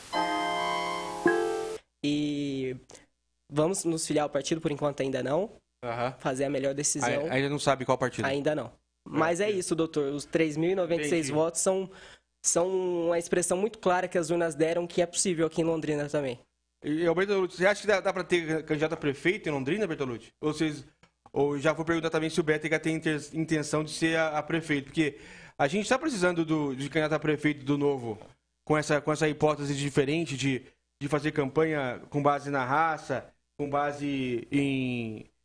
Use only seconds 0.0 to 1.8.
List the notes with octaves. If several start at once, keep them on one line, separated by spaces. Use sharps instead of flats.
F3 D#4 G#4 C6
B5 C#6
F4 G4 A4 G#6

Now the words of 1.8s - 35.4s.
e vamos nos filiar ao partido, por enquanto ainda não, Aham. fazer a melhor decisão. Ainda não sabe qual partido. Ainda não. Mas é isso, doutor. Os 3.096 Entendi. votos são são uma expressão muito clara que as urnas deram que é possível aqui em Londrina também. E, Bertolucci, você acha que dá, dá para ter candidato a prefeito em Londrina, Bertolucci? Ou, vocês, ou já vou perguntar também se o Bétega tem intenção de ser a, a prefeito? Porque a gente está precisando do, de candidato a prefeito do novo, com essa, com essa hipótese diferente de, de fazer campanha com base na raça, com base em,